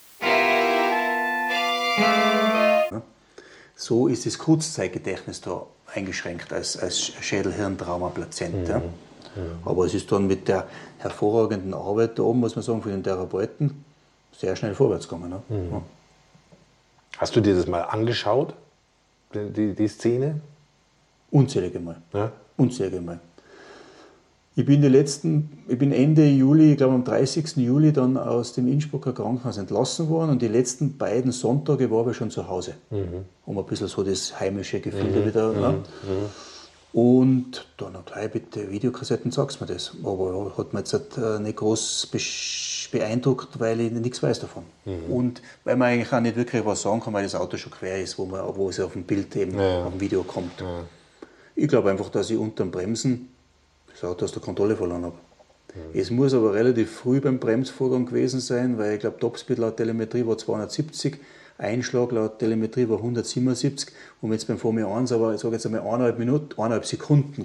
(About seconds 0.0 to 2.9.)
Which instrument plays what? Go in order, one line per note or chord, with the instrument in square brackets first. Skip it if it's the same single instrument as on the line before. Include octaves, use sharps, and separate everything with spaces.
[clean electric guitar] B3 F4 [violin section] E4 A#4 [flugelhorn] G4
[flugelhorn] A5
[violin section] B4 F5 D6
[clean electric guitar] G#3 E5 [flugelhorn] A3
[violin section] F4 [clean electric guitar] D#5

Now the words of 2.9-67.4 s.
Ne? So ist das Kurzzeitgedächtnis da eingeschränkt als, als Schädel-Hirn-Trauma-Patient. Ja? Aber es ist dann mit der hervorragenden Arbeit da oben, muss man sagen, von den Therapeuten, sehr schnell vorwärts gegangen. Ne? Ja. Hast du dir das mal angeschaut, die, die, die Szene? Unzählige Mal. Ja? Unzählige Mal. Ich bin die letzten, ich bin Ende Juli, ich glaube am 30. Juli dann aus dem Innsbrucker Krankenhaus entlassen worden und die letzten beiden Sonntage war ich schon zu Hause, um ein bisschen so das heimische Gefühl wieder. Ne? Und dann gleich bitte Videokassetten, sagst mir das. Aber hat mir jetzt äh, nicht groß beeindruckt, weil ich nichts weiß davon. Und weil man eigentlich auch nicht wirklich was sagen kann, weil das Auto schon quer ist, wo, man, wo es auf dem Bild eben, Ja. auf dem Video kommt. Ich glaube einfach, dass ich unter dem Bremsen das Auto aus der Kontrolle verloren habe. Es muss aber relativ früh beim Bremsvorgang gewesen sein, weil ich glaube, Topspeed laut Telemetrie war 270, Einschlag laut Telemetrie war 177 und wenn jetzt beim Formel 1 aber, ich sage jetzt einmal eineinhalb Minuten, eineinhalb Sekunden